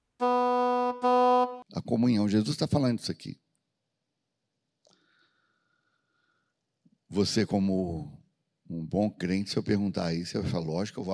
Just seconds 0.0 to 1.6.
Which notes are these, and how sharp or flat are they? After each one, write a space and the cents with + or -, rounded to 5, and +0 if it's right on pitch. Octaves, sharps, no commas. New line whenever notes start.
B3 +0
B3 +15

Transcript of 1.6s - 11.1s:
a comunhão. Jesus está falando isso aqui. Você, como um bom crente, se eu perguntar isso, você vai falar, lógico, eu vou